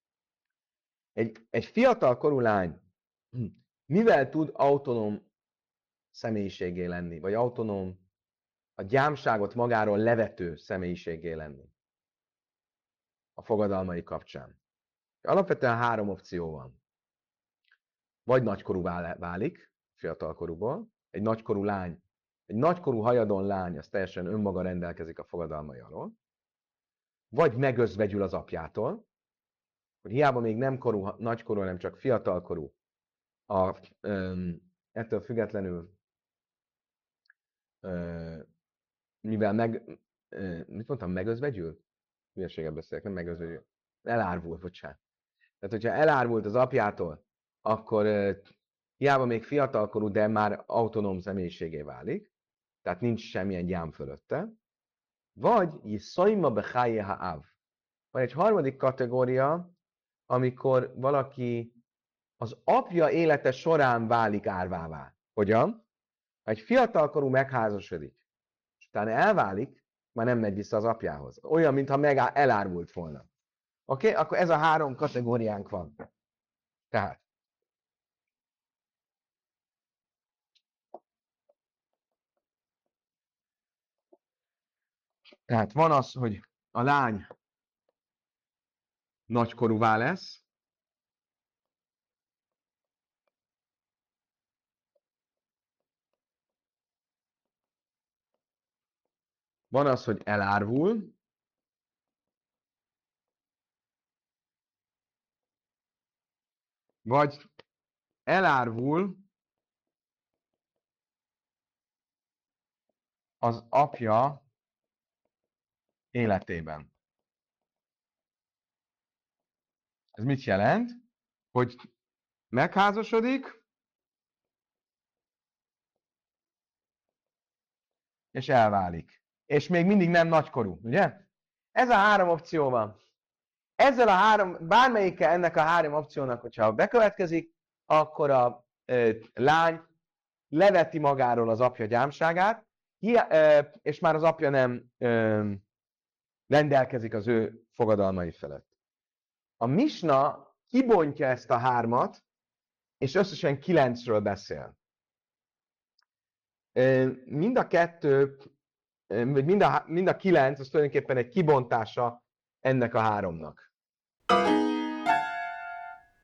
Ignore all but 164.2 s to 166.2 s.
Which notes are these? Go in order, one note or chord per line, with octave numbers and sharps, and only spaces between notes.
C2 F4 B4 D6 D#6 F#7
B3 D#4 G#4
F5 F#5 A5 G#6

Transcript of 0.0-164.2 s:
Egy, egy fiatal korú lány mivel tud autonóm személyiségé lenni, vagy autonóm a gyámságot magáról levető személyiségé lenni a fogadalmai kapcsán. Alapvetően három opció van. Vagy nagykorú válik, fiatalkorúból, egy nagykorú lány, egy nagykorú hajadon lány, az teljesen önmaga rendelkezik a fogadalmai alól, vagy megözvegyül az apjától, hogy hiába még nem korú, nagykorú, hanem csak fiatalkorú, a, öm, ettől függetlenül, ö, mivel meg, ö, mit mondtam, megözvegyül? Hülyeséget beszélek, nem megözvegyül. Elárvul, bocsánat. Tehát, hogyha elárvult az apjától, akkor ö, hiába még fiatalkorú, de már autonóm személyiségé válik, tehát nincs semmilyen gyám fölötte, vagy Yisoima Bechaye Ha'av. Van egy harmadik kategória, amikor valaki az apja élete során válik árvává. Hogyan? Ha egy fiatalkorú megházasodik, és utána elválik, már nem megy vissza az apjához. Olyan, mintha meg elárvult volna. Oké? Okay? Akkor ez a három kategóriánk van. Tehát. Tehát van az, hogy a lány nagykorúvá lesz, Van az, hogy elárvul, vagy elárvul az apja életében. Ez mit jelent? Hogy megházasodik, és elválik. És még mindig nem nagykorú, ugye? Ez a három opció van. Ezzel a három, bármelyike ennek a három opciónak, hogyha bekövetkezik, akkor a ö, lány leveti magáról az apja gyámságát, és már az apja nem ö, rendelkezik az ő fogadalmai felett. A Misna kibontja ezt a hármat, és összesen kilencről beszél. Mind a kettő, vagy mind a, mind a kilenc, az tulajdonképpen egy kibontása ennek a háromnak.